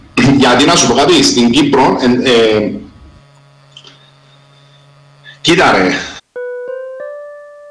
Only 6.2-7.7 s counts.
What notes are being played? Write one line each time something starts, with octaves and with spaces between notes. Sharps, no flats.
B4
C5
D5